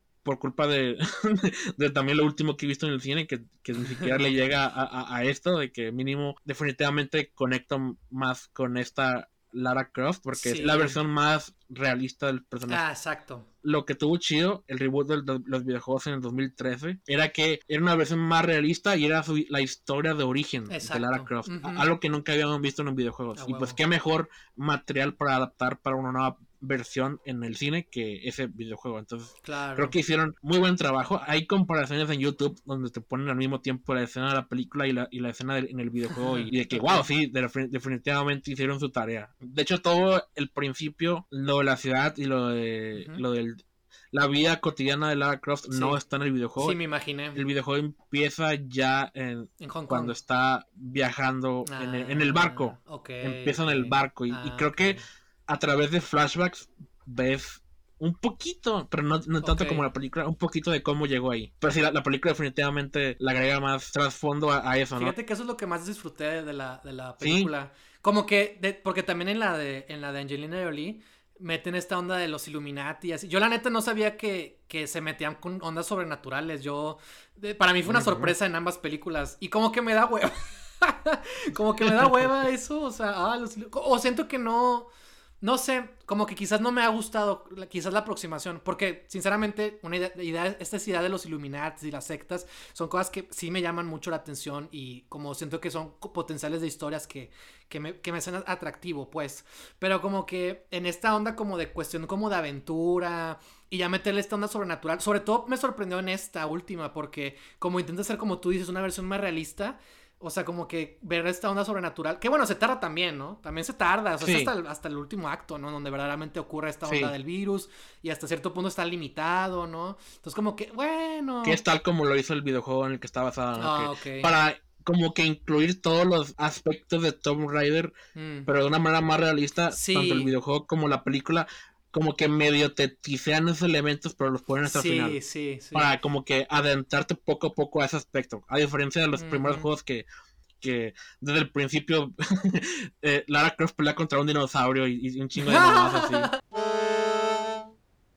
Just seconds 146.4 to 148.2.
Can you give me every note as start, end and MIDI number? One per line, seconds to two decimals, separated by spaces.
146.54 147.68 56
146.54 147.68 57
146.54 147.68 69